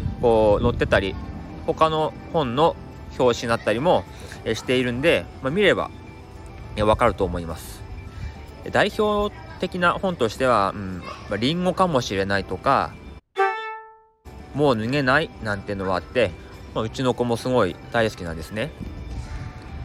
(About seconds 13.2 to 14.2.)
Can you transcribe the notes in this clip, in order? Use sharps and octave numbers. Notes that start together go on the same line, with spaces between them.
G4 A4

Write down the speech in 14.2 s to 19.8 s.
もう脱げないなんてのはあって、まあ、うちの子もすごい大好きなんですね。